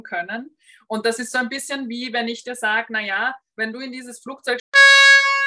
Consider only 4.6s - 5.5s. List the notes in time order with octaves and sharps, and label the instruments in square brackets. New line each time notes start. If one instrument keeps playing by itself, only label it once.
[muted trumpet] C#5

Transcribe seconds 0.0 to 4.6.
können. Und das ist so ein bisschen wie, wenn ich dir sage, naja, wenn du in dieses Flugzeug